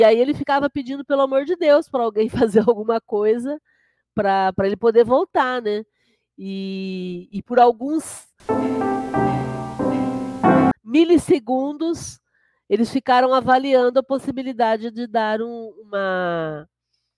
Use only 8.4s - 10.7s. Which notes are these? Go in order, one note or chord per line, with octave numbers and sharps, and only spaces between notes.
B2 A3 C4 A4
G4
D2 C3 F#3 G4
B2 G3 C4
G2 E3 A3 C4 F#4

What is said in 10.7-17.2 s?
milissegundos eles ficaram avaliando a possibilidade de dar um, uma